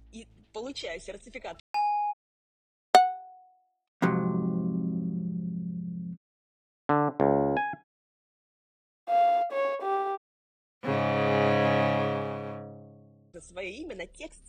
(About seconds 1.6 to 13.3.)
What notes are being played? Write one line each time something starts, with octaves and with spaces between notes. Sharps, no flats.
G#5
F#5
F2 G#2 C3 F#3
D3
C#2
G#5
F5
C#5
G4
G#2 C#3